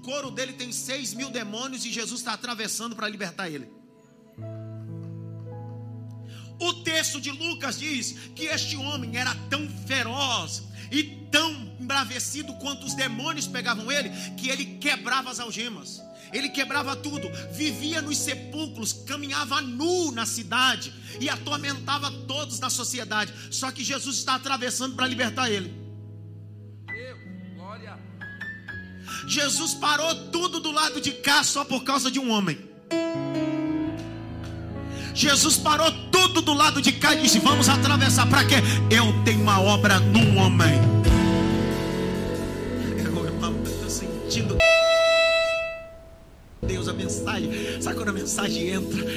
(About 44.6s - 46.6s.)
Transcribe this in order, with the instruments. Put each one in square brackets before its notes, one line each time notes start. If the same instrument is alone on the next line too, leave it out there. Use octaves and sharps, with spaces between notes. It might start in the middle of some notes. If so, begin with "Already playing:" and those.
Already playing: [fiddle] E5